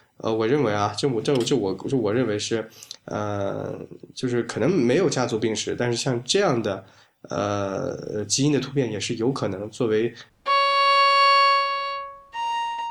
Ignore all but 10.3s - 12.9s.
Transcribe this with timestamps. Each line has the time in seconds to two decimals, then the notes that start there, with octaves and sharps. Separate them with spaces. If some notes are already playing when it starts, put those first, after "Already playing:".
10.47 C#5
12.34 A#5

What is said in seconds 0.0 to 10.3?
呃，我认为啊，就我这我就我就我认为是，呃，就是可能没有家族病史，但是像这样的，呃，基因的突变也是有可能作为，